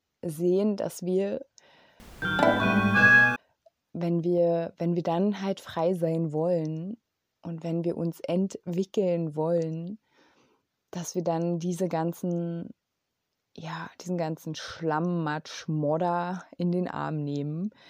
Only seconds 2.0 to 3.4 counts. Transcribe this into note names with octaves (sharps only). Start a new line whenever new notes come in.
D#3 F#3 A#4 F6 G6
G#2 B3 C4 D4 E4 G6
G#2 G3 A3 C#6 F#6 D#7
B2 C5 D#5 G#5 D6 F#6 E7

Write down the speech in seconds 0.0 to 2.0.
sehen, dass wir,